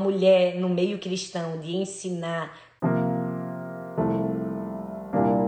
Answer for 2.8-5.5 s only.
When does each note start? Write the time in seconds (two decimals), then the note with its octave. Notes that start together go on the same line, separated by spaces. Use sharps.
2.82 C3 F3 A#3
3.97 C2 C3 F3 A3
5.13 C2 A#2 G3 A#3 D4